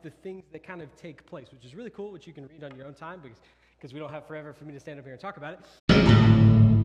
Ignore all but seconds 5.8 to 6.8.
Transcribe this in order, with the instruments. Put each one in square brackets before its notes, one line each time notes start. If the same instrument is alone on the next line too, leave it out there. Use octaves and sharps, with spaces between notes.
[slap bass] A1 C3 F#3 G#3
D1 G#1 A2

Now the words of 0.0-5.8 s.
the things that kind of take place, which is really cool, which you can read on your own time because, because we don't have forever for me to stand up here and talk about it.